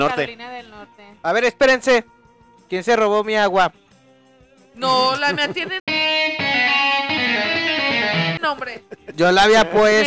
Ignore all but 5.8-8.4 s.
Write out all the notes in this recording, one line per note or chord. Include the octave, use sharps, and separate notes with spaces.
D#4
C#4
B3
C#4
D#4
B3
A#3
G#3
E4
E4
D#4
C#4
A#3
G#3
E3